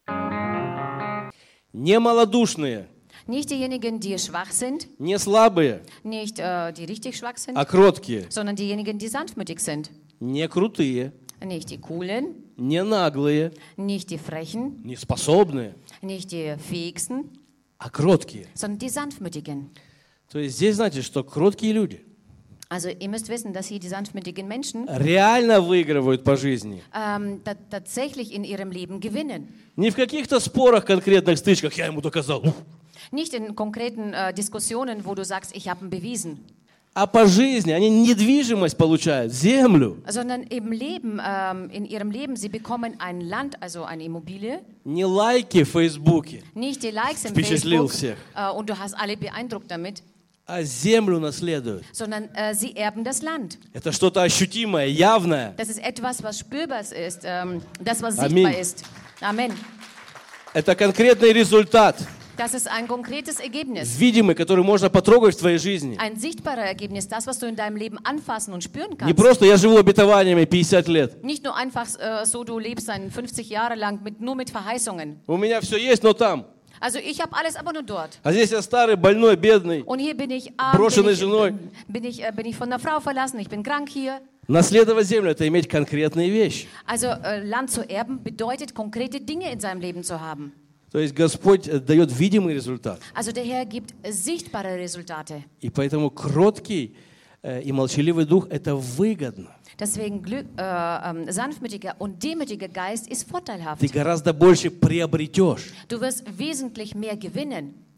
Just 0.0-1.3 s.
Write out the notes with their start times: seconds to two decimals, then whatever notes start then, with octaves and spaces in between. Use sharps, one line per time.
0.08 F#2 G#3
0.25 G#2
0.31 G#3
0.43 A#2
0.54 F3
0.60 C3
0.77 C#3
1.00 G#3